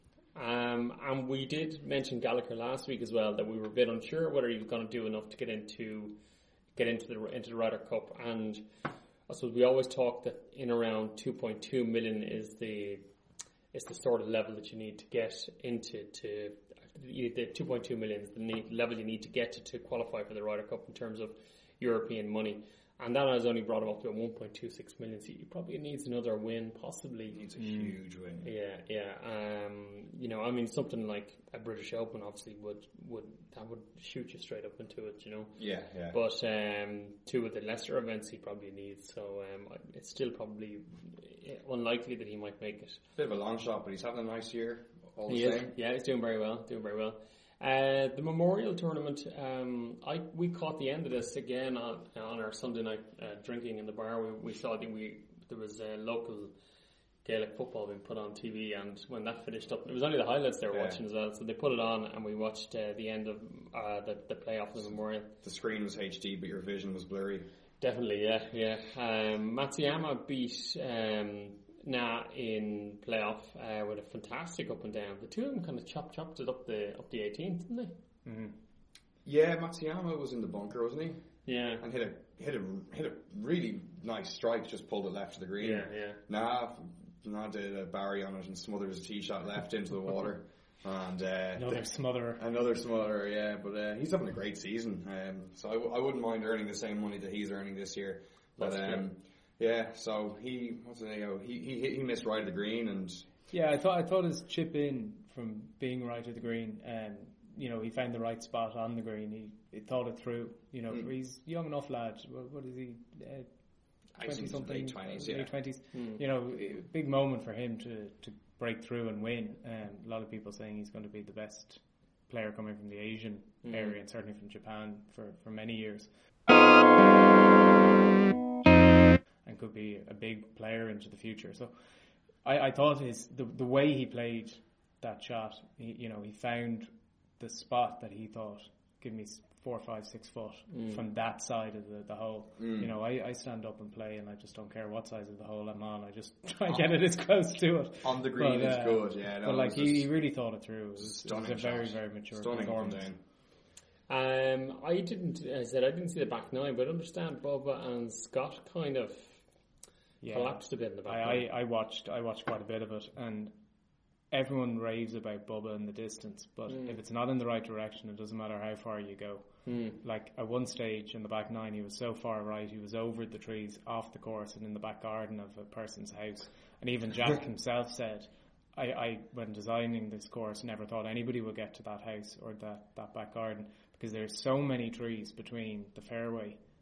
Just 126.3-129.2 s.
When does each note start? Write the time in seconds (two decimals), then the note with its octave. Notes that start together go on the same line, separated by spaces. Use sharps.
126.49 F2 B3 D#4 C#5 F5 C6 D#6 F6
126.98 G3
128.66 F2 C4 D#4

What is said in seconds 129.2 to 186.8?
and could be a big player into the future. So, I, I thought his the the way he played that shot, he, you know, he found the spot that he thought give me four, five, six foot from that side of the, the hole. You know, I, I stand up and play and I just don't care what size of the hole I'm on. I just try and get it as close to it. On the green But, is uh, good, yeah. No, but like he, he really thought it through. It was, it was a very, shot. very mature Stunning performance. down. Um, I didn't. I said I didn't see the back nine, but I understand Bubba and Scott kind of Yeah. collapsed a bit in the back I. I, I watched I watched quite a bit of it and everyone raves about Bubba in the distance, but Hmm. if it's not in the right direction, it doesn't matter how far you go. Hmm. Like at one stage in the back nine, he was so far right, he was over the trees, off the course, and in the back garden of a person's house. And even Jack himself said, I, I, when designing this course, never thought anybody would get to that house or that, that back garden because there's so many trees between the fairway